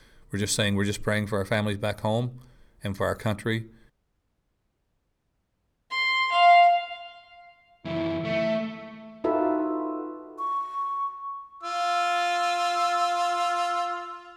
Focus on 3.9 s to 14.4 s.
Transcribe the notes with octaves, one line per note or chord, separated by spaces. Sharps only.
C6
F5
F#2 E3 E4
A3 E5
D#4 F4 F#4 A4 B4 E5
C#6
F4 E6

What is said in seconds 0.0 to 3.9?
We're just saying we're just praying for our families back home and for our country